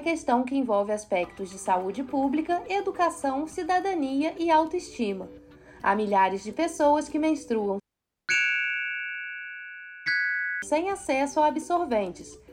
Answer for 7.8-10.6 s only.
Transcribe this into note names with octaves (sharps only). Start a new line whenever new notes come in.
F#6 G#6 C#7 D7 E7 F7
F#6 G#6 B6 C#7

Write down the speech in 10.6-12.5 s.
sem acesso a absorventes.